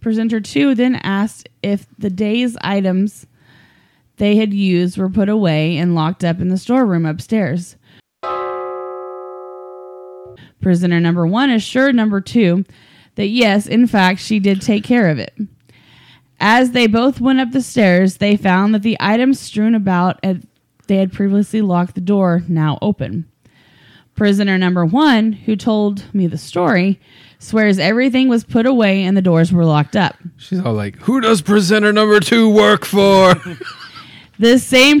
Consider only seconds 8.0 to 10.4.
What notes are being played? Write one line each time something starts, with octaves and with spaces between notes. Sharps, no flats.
F#4 C5 D5 E5 G#5 D#6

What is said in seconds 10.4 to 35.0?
Prisoner number one assured number two that yes, in fact, she did take care of it. As they both went up the stairs, they found that the items strewn about and they had previously locked the door now open. Prisoner number one, who told me the story, swears everything was put away and the doors were locked up. She's all like, Who does presenter number two work for? This same